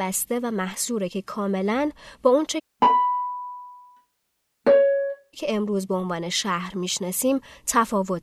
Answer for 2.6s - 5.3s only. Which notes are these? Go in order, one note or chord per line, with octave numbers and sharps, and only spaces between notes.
B5
C#5